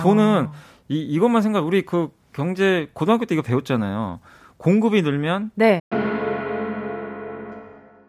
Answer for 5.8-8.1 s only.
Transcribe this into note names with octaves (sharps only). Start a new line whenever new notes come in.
F#1 G#3 A3 F4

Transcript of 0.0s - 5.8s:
돈은 이 이것만 생각 우리 그 경제 고등학교 때 이거 배웠잖아요. 공급이 늘면 네.